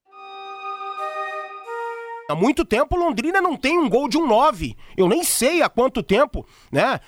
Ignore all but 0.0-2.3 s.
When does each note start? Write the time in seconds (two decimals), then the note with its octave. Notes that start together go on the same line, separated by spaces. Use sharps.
0.11 G4 D#6
0.99 D#5
1.65 A#4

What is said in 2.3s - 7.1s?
Há muito tempo Londrina não tem um gol de um 9. Eu nem sei há quanto tempo, né?